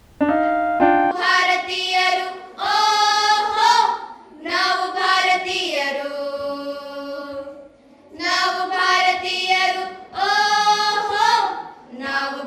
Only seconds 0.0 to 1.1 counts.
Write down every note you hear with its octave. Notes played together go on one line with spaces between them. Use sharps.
D4
D#4 F5
D4 F4 G5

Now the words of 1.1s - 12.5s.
ಭಾರತೀಯರು, ಓಹೋ, ನಾವು ಭಾರತೀಯರು. ನಾವು ಭಾರತೀಯರು, ಓಹೋ, ನಾವು